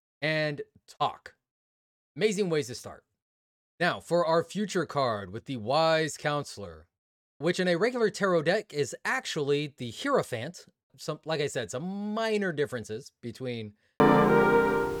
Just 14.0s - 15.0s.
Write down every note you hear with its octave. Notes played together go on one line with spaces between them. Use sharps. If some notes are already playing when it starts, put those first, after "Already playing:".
Already playing: D3 F3 G#3 C4 A#4 D5
G4 A#4